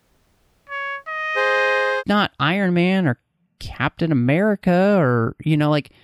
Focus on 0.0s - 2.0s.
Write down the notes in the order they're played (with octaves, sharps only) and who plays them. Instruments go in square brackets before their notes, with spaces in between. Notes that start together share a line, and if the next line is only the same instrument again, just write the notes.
[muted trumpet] C#5
D#5
[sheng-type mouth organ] G#4 C5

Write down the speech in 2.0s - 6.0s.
not Iron Man or Captain America or you know like